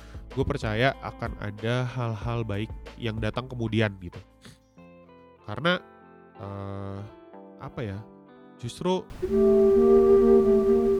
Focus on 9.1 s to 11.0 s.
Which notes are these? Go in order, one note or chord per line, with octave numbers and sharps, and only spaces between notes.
F#4
A3 G4
A#3
A#3
A3
A#3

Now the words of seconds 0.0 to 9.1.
gue percaya akan ada hal-hal baik yang datang kemudian gitu. Karena uh, apa ya justru